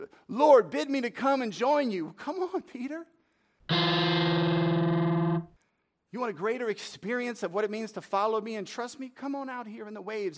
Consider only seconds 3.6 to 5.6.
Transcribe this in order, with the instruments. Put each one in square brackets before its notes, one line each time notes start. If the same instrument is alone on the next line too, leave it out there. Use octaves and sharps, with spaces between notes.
[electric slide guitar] E3 F4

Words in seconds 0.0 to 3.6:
Lord, bid me to come and join you. Come on, Peter.